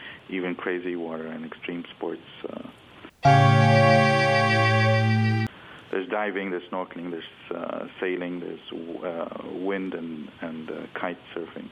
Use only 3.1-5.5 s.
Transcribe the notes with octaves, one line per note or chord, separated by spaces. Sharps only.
A2 C#3 G4 C#5 F5 G#5